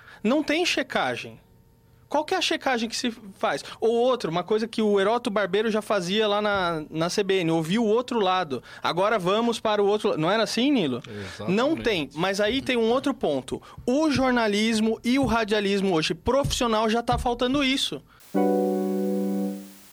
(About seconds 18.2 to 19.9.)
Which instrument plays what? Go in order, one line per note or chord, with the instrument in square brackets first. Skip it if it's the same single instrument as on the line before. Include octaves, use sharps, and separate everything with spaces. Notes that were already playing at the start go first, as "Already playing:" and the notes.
[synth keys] G3 D4 F#4 B4 C#5 F#5